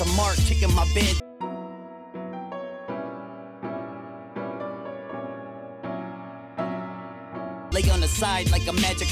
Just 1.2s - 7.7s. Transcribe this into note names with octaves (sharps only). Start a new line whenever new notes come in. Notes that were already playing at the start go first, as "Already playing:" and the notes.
Already playing: B3 E4
F#3 B3 E4 A#5
F#3 B3 E4
G5
C#5
A#2 G3 C#4 E4 B4
A#2 G3 C#4 E4
A#2 G3 C#4 E4 B4
D5
C#5
A#2 G3 C#4 E4 C#5
A#2 F#3 C#4 E4
A#2 F#3 C#4 E4 E5
A#2 F#3 C#4 E4